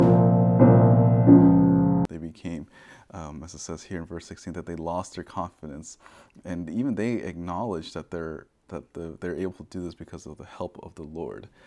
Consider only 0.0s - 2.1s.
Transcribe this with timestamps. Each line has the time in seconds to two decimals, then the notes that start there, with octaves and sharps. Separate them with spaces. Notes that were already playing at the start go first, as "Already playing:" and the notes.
Already playing: C2 A#2 F3 C4
0.59 C2 A#2 F3 C4
1.27 C#2 C#3 F3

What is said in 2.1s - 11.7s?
They became, um, as it says here in verse 16, that they lost their confidence, and even they acknowledged that they're that the, they're able to do this because of the help of the Lord.